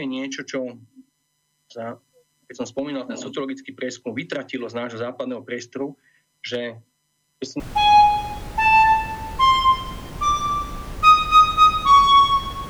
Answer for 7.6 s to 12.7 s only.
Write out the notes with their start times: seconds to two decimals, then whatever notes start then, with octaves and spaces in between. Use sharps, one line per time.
7.76 G#5
8.58 A5
9.39 C6
10.21 D6
11.03 D#6
11.31 D#6
11.57 D#6
11.85 C#6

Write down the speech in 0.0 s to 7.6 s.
niečo, čo sa, keď som spomínal ten sociologický prieskum, vytratilo z nášho západného priestoru, že keď si